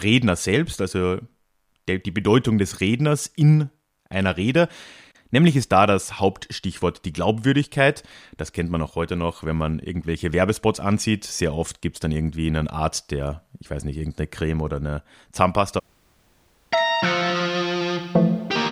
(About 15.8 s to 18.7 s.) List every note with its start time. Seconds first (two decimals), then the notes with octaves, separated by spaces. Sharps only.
16.73 E5 A#5 A#6
17.03 F3 E6 F#6 C#7
18.15 E3 F3 A3
18.51 A#3 G4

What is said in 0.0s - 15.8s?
Redner selbst, also die Bedeutung des Redners in einer Rede. Nämlich ist da das Hauptstichwort die Glaubwürdigkeit. Das kennt man auch heute noch, wenn man irgendwelche Werbespots ansieht. Sehr oft gibt es dann irgendwie einen Arzt, der, ich weiß nicht, irgendeine Creme oder eine Zahnpasta